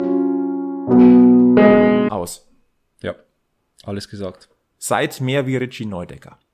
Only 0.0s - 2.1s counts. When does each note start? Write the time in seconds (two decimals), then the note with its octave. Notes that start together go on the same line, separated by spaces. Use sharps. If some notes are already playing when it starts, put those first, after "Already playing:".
Already playing: F#3 C#4 F4
0.87 B2 F#3 B3
1.57 G#3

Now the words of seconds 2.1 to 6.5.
aus. Ja, alles gesagt. Seid mehr wie Richie Neudecker.